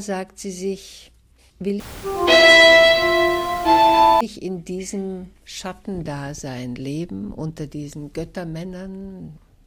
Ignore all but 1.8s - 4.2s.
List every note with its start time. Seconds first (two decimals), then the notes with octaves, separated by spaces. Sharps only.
2.04 G4
2.15 F4
2.26 E4 E5
2.96 F4
3.65 E4 A5